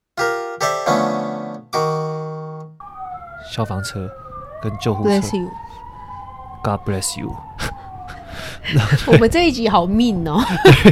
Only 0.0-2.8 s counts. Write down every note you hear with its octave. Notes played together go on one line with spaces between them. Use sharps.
F4 G4 A#4
G4 A4 C5 D5 E5
D3 F3 A3 B3 C#4
D#3 F#4 D6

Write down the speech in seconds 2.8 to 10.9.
消防车跟救护车。God bless you. 我们这一集好命哦！